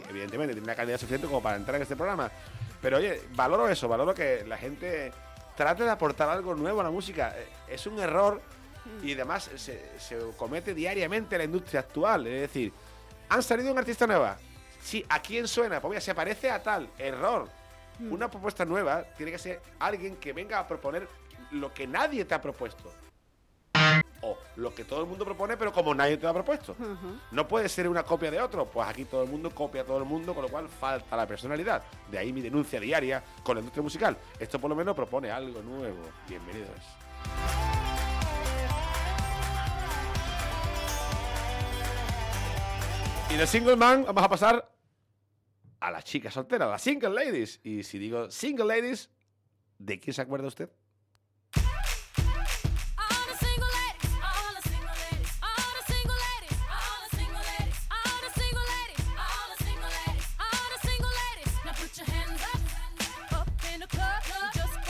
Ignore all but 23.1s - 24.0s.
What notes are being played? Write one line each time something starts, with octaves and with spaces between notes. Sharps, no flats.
D#3